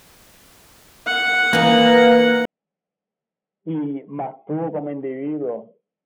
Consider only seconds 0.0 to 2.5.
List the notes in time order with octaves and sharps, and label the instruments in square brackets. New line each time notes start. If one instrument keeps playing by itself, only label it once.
[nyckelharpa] F#5
[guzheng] E3 D#4 [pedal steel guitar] A#3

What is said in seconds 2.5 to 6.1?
y más tú como individuo,